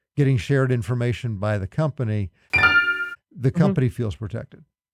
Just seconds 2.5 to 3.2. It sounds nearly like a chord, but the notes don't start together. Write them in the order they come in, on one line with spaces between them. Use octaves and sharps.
D7 A6 F6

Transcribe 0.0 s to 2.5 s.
getting shared information by the company,